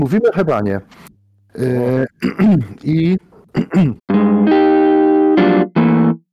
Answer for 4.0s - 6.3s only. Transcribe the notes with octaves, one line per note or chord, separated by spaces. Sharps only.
G2 G#3
D#4 G4
F2 F#3 G3 A#3 D4 F4
E3 A3 A#3